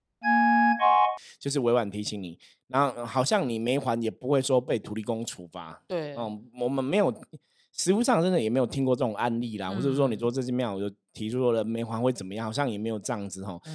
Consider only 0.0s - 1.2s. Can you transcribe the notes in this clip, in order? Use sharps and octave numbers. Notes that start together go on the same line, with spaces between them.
A#3 G#5 G#6
D#5 F#5 G#5 C6 C#6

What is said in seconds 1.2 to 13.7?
就是委婉提醒你，然后好像你没还，也不会说被土地公处罚。对，嗯，我们没有，实物上真的也没有听过这种案例啦，或者说你说这间庙就提出说了没还会怎么样，好像也没有这样子哈。